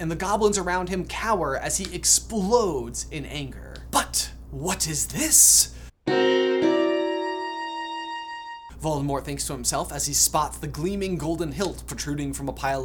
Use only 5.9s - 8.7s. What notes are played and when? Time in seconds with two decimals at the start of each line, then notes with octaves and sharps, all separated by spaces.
6.07 C4 F#4 A#4
6.62 E4 D5 A#5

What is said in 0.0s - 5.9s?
and the goblins around him cower as he explodes in anger. But what is this?